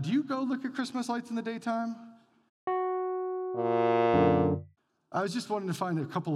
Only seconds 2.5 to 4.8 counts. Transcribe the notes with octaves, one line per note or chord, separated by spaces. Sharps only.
F#4
A#2
F#2 D3